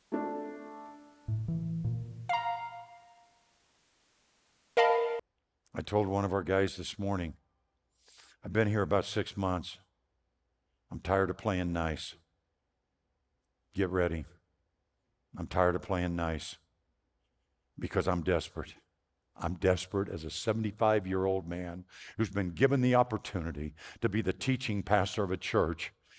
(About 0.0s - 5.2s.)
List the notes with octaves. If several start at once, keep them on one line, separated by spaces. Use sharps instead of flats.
A3 D4
A2
E3
A#2
F5 A#5
A#4 D#5 F5 A5 B5